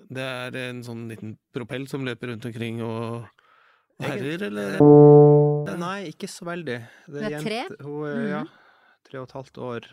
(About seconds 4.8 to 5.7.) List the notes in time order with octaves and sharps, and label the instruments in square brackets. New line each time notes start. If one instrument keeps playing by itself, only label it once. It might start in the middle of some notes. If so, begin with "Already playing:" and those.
Already playing: [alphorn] D3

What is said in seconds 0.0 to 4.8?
Det er en sånn liten propell som løper rundt omkring og herjer, eller?